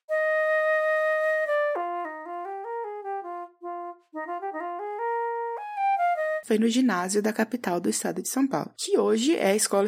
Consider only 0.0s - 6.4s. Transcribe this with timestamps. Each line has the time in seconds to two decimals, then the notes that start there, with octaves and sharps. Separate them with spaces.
0.09 D#5
1.47 D5
1.76 F4
2.05 D#4
2.26 F4
2.45 G4
2.64 A#4
2.84 G#4
3.03 G4
3.23 F4
3.62 F4
4.13 D#4
4.27 F4
4.41 G4
4.53 D#4
4.60 F4
4.79 G#4
4.99 A#4
5.57 G#5
5.77 G5
5.98 F5
6.16 D#5